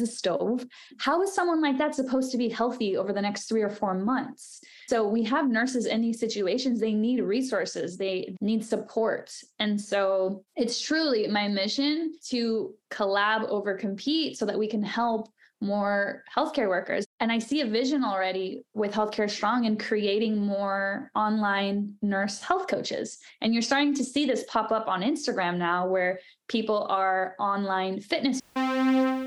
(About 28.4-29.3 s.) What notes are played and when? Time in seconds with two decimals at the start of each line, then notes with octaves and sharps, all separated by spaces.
28.56 C4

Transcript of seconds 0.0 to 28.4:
the stove. How is someone like that supposed to be healthy over the next three or four months? So we have nurses in these situations. They need resources, they need support. And so it's truly my mission to collab over compete so that we can help more healthcare workers. And I see a vision already with Healthcare Strong and creating more online nurse health coaches. And you're starting to see this pop up on Instagram now where people are online fitness